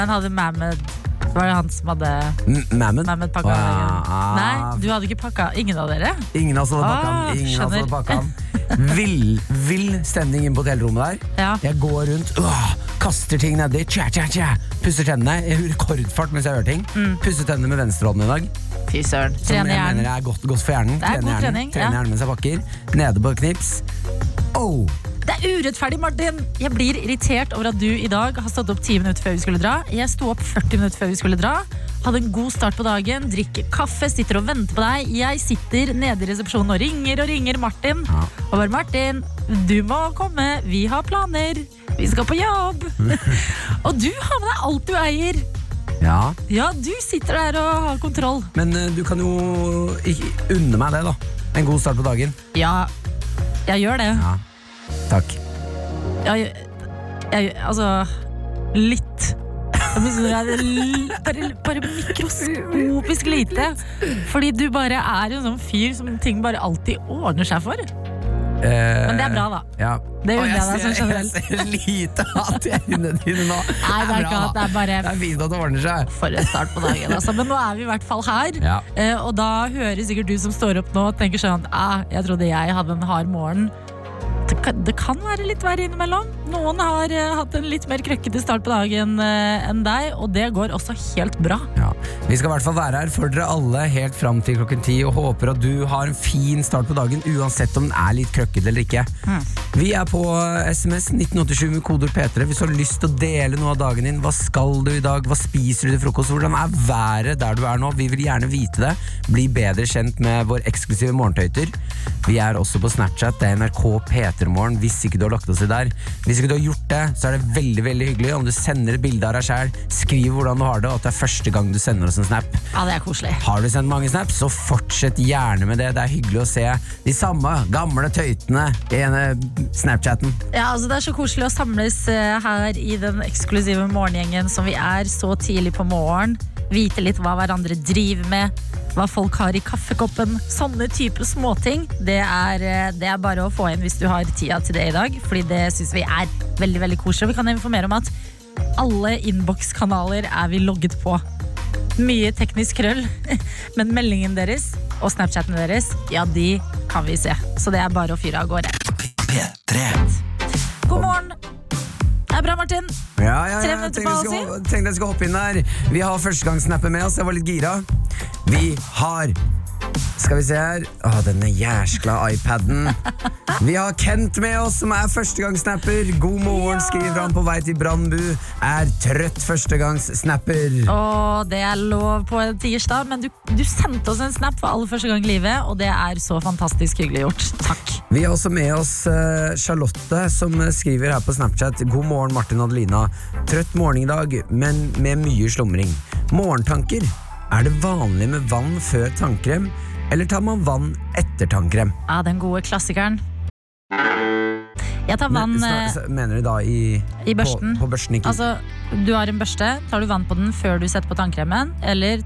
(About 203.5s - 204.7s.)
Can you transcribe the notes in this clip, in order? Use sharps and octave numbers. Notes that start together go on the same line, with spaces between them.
G2
C#3
A2
F#2
A2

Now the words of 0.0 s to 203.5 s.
Men hadde Var det han som hadde Mammon? Mammon pakka Ah. Nei, du hadde ikke pakka Ingen av dere? Ingen av oss hadde pakka Ah. Ingen av oss hadde pakka den. Vill, vill stemning inn på hotellrommet der. Ja. Jeg går rundt, åh, kaster ting nedi, tja, tja, tja. pusser tennene. Har rekordfart mens jeg gjør ting. Mm. Pusser tennene med venstrehånden i dag. Fy søren. Som jeg Trener mener er godt, godt for hjernen. Det er god hjernen, trening, trener hjernen mens jeg pakker. Nede på knips. Oh, Det er urettferdig, Martin! Jeg blir irritert over at du i dag har stått opp 10 minutter før vi skulle dra. Jeg sto opp 40 minutter før vi skulle dra. Hadde en god start på dagen, drikker kaffe, sitter og venter på deg. Jeg sitter nede i resepsjonen og ringer og ringer Martin. Ja. Og bare Martin, du må komme, vi har planer. Vi skal på jobb. og du har med deg alt du eier. ja. Ja, du sitter der og har kontroll. Men uh, du kan jo unne meg det, da. En god start på dagen. Ja, jeg gjør det. Ja. Takk. Jeg, jeg, altså Litt. Bare, bare mikroskopisk lite. Fordi du bare er en sånn fyr som ting bare alltid ordner seg for. Men det er bra, da. Ja. Det unner jeg deg sånn generelt. Jeg ser lite hat i øynene dine nå. Nei, det er bra, at det er bare Det er fint at det ordner seg. for en start på dagen. Altså. Men nå er vi i hvert fall her. Ja. Eh, og da hører sikkert du som står opp nå og tenker sånn ah, Jeg trodde jeg hadde en hard morgen. Det kan, det kan være litt verre innimellom. Noen har eh, hatt en litt mer krøkkete start på dagen eh, enn deg, og det går også helt bra. Ja. Vi skal i hvert fall være her for dere alle helt fram til klokken ti og håper at du har en fin start på dagen, uansett om den er litt krøkkete eller ikke. Vi er på SMS 1987 med koder P3 hvis du har lyst til å dele noe av dagen din. Hva skal du i dag? Hva spiser du til frokost? Hvordan er været der du er nå? Vi vil gjerne vite det. Bli bedre kjent med vår eksklusive morgentøyter. Vi er også på Snapchat. Det er NRK P3morgen hvis ikke du har lagt oss i der. Hvis ikke du har gjort det, så er det veldig veldig hyggelig om du sender et bilde av deg sjæl. Skriv hvordan du har det, og at det er første gang du sender oss en snap. Ja, det er koselig. Har du sendt mange snaps, så fortsett gjerne med det. Det er hyggelig å se de samme gamle tøytene i ene Snapchatten. Ja, altså Det er så koselig å samles eh, her i den eksklusive morgengjengen som vi er så tidlig på morgen. Vite litt hva hverandre driver med, hva folk har i kaffekoppen. Sånne type småting. Det er, eh, det er bare å få inn hvis du har tida til det i dag. Fordi det syns vi er veldig veldig koselig. Vi kan informere om at alle innbokskanaler er vi logget på. Mye teknisk krøll, men meldingen deres og Snapchatten deres, ja, de kan vi se. Så det er bare å fyre av gårde. P3. God morgen! Det er bra, Martin. Ja, ja, Tre minutter på halv skulle, tenkte jeg skulle hoppe inn der. Vi har førstegangssnappen med oss, jeg var litt gira. Vi har Skal vi se her Å, denne jæskla iPaden. Vi har Kent med oss, som er førstegangssnapper. God morgen, Ja. skriver han på vei til Brandbu. Er trøtt førstegangssnapper. Og det er lov på en tirsdag, men du, du sendte oss en snap for aller første gang i livet, og det er så fantastisk hyggelig gjort. Takk. Vi har også med oss eh, Charlotte, som skriver her på Snapchat. God morgen, Martin og Adelina. Trøtt morgen i dag, men med mye slumring. Morgentanker. Er det vanlig med vann før tannkrem, eller tar man vann etter tannkrem? Ja, den gode klassikeren.